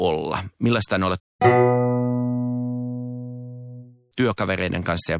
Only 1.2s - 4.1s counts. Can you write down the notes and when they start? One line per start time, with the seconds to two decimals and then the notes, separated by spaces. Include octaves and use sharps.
1.41 B2 B3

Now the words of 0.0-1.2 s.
olla. Millaista on olla